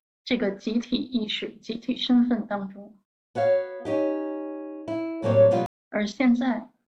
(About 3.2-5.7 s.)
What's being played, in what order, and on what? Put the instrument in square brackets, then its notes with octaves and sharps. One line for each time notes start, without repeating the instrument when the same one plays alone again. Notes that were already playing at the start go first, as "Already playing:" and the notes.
[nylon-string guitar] B3 F#4 C#5 F5
C#4 D#4 G4
E4
A2 F#3 G3 A#3 C4 C#5
B2 F#3 G3 B3 F4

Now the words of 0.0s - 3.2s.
这个集体意识、集体身份当中，